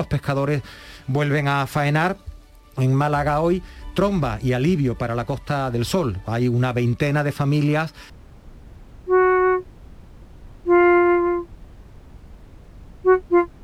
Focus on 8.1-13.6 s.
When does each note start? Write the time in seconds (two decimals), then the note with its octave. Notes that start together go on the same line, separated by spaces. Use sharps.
9.07 F#4
10.66 F4
13.04 F#4
13.31 F4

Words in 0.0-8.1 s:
Los pescadores vuelven a faenar. En Málaga hoy tromba y alivio para la Costa del Sol. Hay una veintena de familias